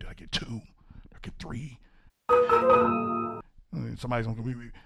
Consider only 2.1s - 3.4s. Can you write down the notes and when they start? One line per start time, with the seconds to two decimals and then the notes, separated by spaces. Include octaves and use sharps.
2.29 B4 D#6
2.49 A#4 E6
2.61 C5
2.69 B4 D#6
2.81 E6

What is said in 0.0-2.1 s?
Did I get two? Did I get three?